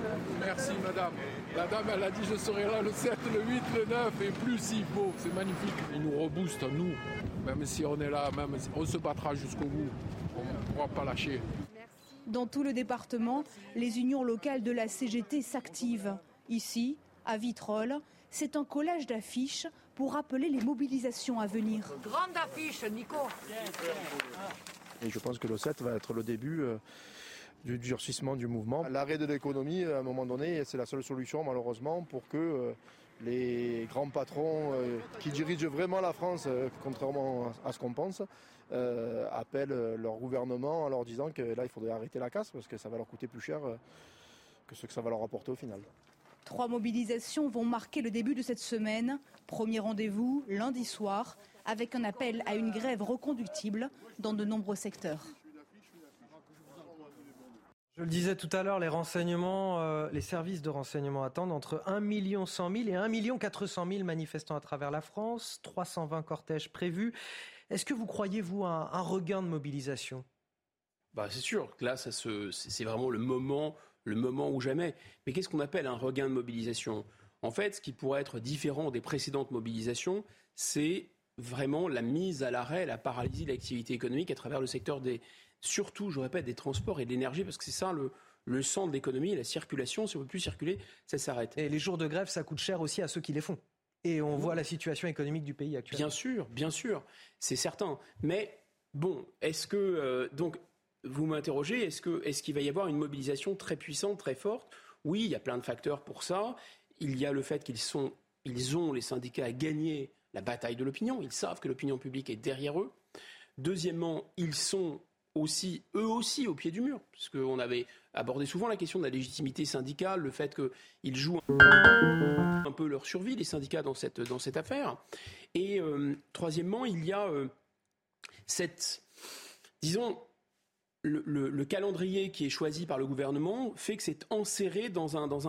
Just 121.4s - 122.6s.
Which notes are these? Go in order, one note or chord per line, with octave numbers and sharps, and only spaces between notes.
C#3
F6 G6
G3
F#6 G#6
A#3 F6 G6
E3
D3
F3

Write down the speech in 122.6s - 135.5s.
un peu leur survie, les syndicats, dans cette, dans cette affaire. Et euh, troisièmement, il y a euh, cette, disons, le, calendrier qui est choisi par le gouvernement fait que c'est enserré dans un, dans